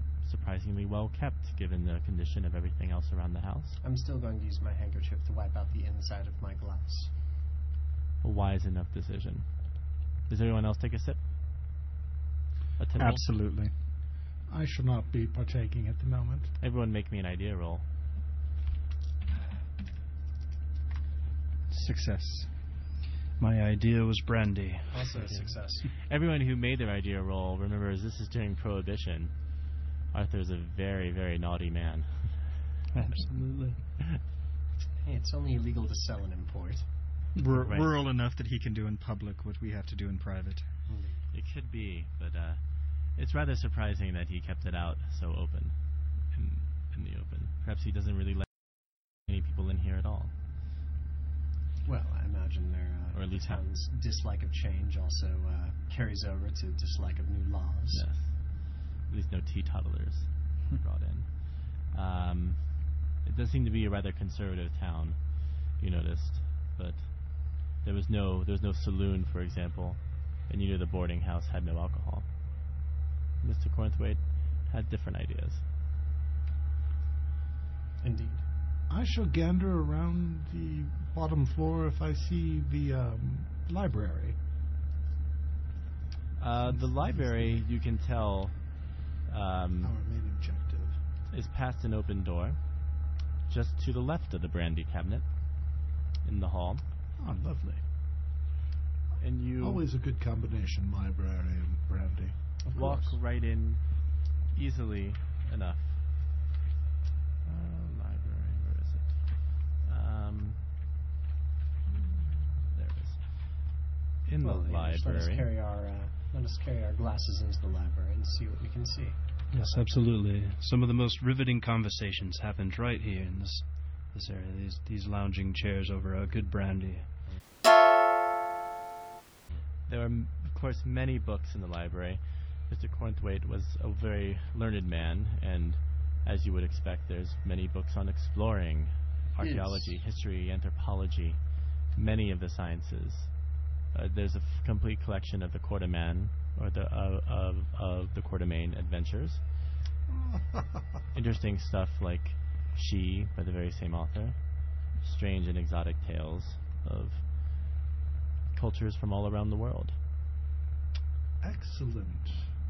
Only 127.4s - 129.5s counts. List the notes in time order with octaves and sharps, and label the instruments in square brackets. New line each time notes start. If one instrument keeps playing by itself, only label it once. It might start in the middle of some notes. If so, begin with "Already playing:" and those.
[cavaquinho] F4 A4 C#5 E5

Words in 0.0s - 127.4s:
surprisingly well kept given the condition of everything else around the house. I'm still going to use my handkerchief to wipe out the inside of my glass. A wise enough decision. Does everyone else take a sip? A? Absolutely. I shall not be partaking at the moment. Everyone make me an idea roll. Success. My idea was brandy. Also a success. Everyone who made their idea roll remembers this is during Prohibition. Arthur's a very, very naughty man. Absolutely. Hey, it's only illegal to sell and import. We're Right. rural enough that he can do in public what we have to do in private. It could be, but uh, it's rather surprising that he kept it out so open, in, in the open. Perhaps he doesn't really let any people in here at all. Well, I imagine their uh, Or at least town's dislike of change also uh, carries over to dislike of new laws. Yes. At least no teetotalers brought in. Um, it does seem to be a rather conservative town, you noticed, but there was no there was no saloon, for example, and you knew the boarding house had no alcohol. Mr. Cornthwaite had different ideas. Indeed. I shall gander around the bottom floor if I see the um, library. Uh, the library, you can tell, um, Our main objective. is past an open door, just to the left of the brandy cabinet, in the hall, Oh, lovely. and you Always a good combination, library and brandy. Of walk course. right in easily enough. Uh, library, where is it? Um, there it is. In Well, the yeah, just Let us library. carry our uh, let us carry our glasses into the library and see what we can see. Yes, absolutely. Some of the most riveting conversations happened right here in this this area. These these lounging chairs over a good brandy.